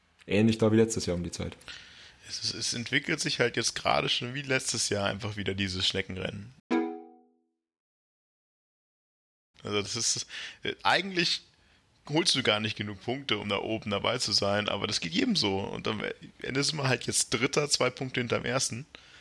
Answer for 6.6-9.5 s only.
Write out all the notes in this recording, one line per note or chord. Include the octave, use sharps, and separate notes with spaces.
B3 E4 G#4 A#4 F#5 G5